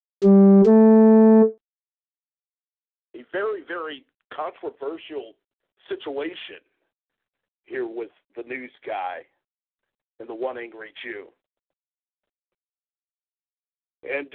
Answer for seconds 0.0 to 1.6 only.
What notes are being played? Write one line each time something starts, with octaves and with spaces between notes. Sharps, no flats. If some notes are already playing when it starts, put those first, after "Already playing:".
G3
A3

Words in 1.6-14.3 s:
a very, very controversial situation here with the news guy and the one angry Jew. And